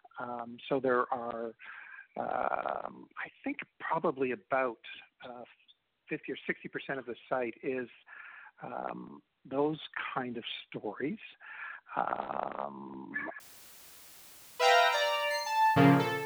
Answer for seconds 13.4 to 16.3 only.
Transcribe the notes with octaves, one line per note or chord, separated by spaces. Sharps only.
B4 E5 F5 G5 A#5 A#6
D5 A#5
C7
A5
A#2 C#3 F3 A#3
A4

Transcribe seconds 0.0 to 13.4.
Um, so there are, um, I think, probably about uh, 50 or 60 percent of the site is um, those kind of stories. Um,